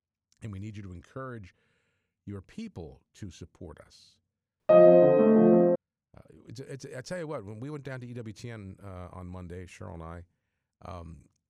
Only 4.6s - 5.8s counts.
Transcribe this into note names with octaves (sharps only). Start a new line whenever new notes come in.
F3 D#5
C4
D3
A3
F3
C4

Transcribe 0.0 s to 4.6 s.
and we need you to encourage your people to support us.